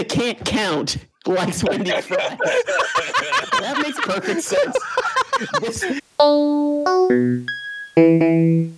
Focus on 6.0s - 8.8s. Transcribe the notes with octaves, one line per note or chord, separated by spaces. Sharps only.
D4
F#4
B2
G#6
E3
E3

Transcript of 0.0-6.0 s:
that can't count likes Wendy's fries. that makes perfect sense. This